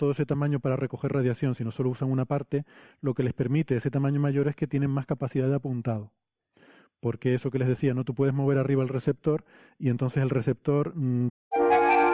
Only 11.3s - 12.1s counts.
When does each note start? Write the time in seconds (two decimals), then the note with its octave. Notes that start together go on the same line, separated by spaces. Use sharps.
11.52 D4 F4 A#4 F5 G5
11.70 F#5 G#5
11.88 G5 A5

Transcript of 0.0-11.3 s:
todo ese tamaño para recoger radiación, sino solo usan una parte, lo que les permite ese tamaño mayor es que tienen más capacidad de apuntado. Porque eso que les decía, no tú puedes mover arriba el receptor y entonces el receptor mm,